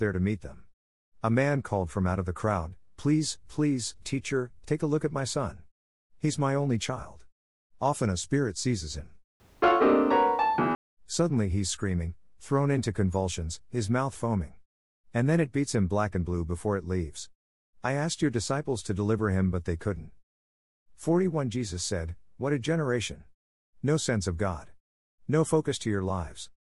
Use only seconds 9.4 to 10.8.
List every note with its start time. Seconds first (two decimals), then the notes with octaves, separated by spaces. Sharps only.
9.62 F4 A4 C#5 F5 F#5 F6
9.80 A3 A#3 C4 D4 G4 D#5
10.10 F#4 A#4 B4 C#5 A#5
10.39 A5
10.58 E2 E3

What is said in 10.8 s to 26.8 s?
Suddenly he's screaming, thrown into convulsions, his mouth foaming. And then it beats him black and blue before it leaves. I asked your disciples to deliver him, but they couldn't. 41 Jesus said, What a generation! No sense of God. No focus to your lives.